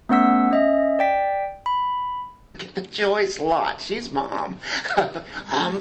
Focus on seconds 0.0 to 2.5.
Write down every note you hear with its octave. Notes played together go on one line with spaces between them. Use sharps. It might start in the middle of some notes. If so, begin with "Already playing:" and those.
A3 B3 C#4 F#5 E6 B6
C#4 D#5 E5
D5 G5 B6
B5